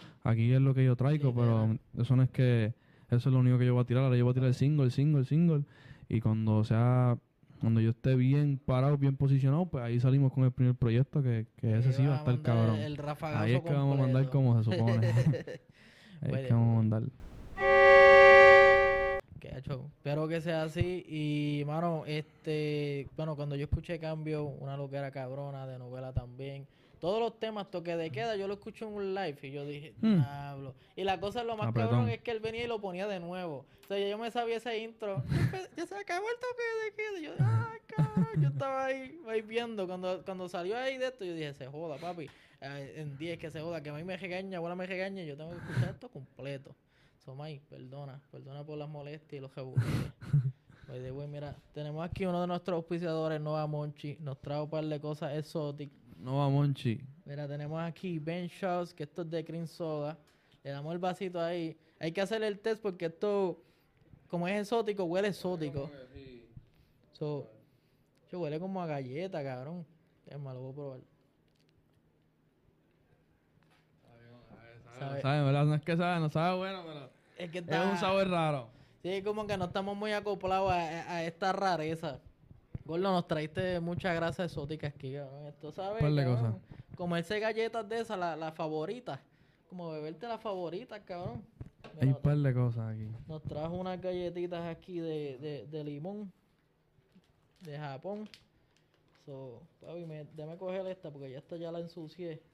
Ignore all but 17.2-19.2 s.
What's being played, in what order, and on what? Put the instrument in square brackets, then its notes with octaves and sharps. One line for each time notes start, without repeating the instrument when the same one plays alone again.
[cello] G4 C#5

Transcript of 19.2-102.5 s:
Que ha hecho. Espero que sea así. Y, mano, este. Bueno, cuando yo escuché Cambio, una loquera cabrona de novela también. Todos los temas, toque de queda, yo lo escuché en un live y yo dije, Hmm. diablo. Y la cosa, lo más Apretón. cabrón es que él venía y lo ponía de nuevo. O sea, yo me sabía ese intro. ya se acabó el toque de queda. Y yo, ay, cabrón. Yo estaba ahí, ahí viendo. Cuando, cuando salió ahí de esto, yo dije, se joda, papi. Eh, en 10 que se joda, que a mí me regaña, abuela me regaña, yo tengo que escuchar esto completo. Somay, perdona, perdona por las molestias y los. By the way, mira, tenemos aquí uno de nuestros auspiciadores, Nova Monchi, nos trae un par de cosas exóticas. No va Monchi. Mira, tenemos aquí Ben Shots, que esto es de cream soda. Le damos el vasito ahí. Hay que hacer el test porque esto, como es exótico, huele exótico. So, yo huele como a galleta, cabrón. Es malo, voy a probar. Sabe- ¿Sabes? ¿Verdad? No es que sabe, no sabe bueno, pero Es que es está... un sabor raro. Sí, como que no estamos muy acoplados a, a esta rareza. Gordo, nos traiste mucha grasa exótica aquí, cabrón. Esto sabes, Par de cabrón? Comerse galletas de esas, las la favoritas. Como beberte las favoritas, cabrón. Mira, Hay un par de cosas aquí. Nos trajo unas galletitas aquí de, de, de limón. De Japón. So, papi, me, déjame coger esta porque ya esta ya la ensucié.